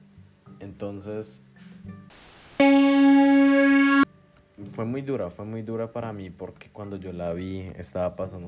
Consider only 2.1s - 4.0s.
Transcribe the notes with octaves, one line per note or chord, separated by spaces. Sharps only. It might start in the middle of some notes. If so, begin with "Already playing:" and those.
C#4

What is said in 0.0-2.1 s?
Entonces